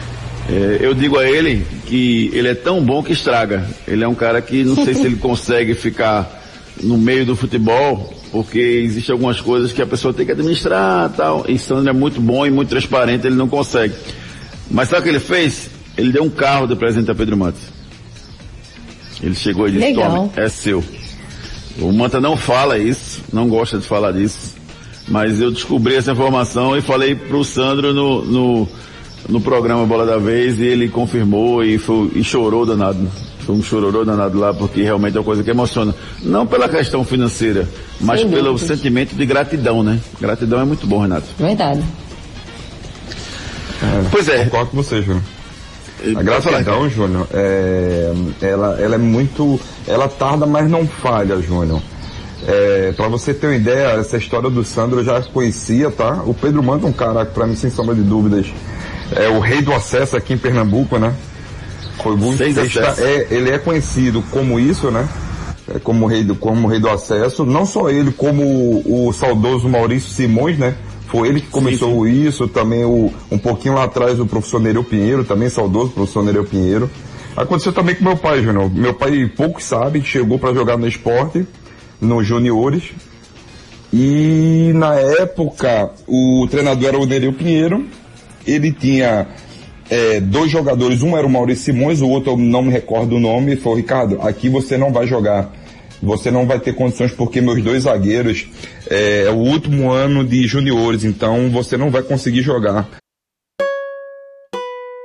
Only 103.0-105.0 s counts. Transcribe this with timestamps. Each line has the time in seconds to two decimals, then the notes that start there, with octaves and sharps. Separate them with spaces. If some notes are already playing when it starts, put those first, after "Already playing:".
103.60 C#5
104.53 B4